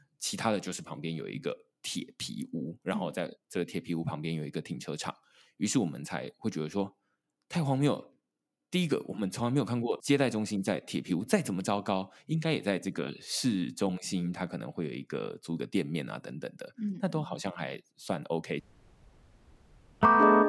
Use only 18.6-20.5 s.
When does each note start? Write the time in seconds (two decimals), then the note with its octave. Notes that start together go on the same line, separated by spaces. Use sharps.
20.03 A3 B3 A#5 C#6 D6 G6
20.20 D4 G#4 D#5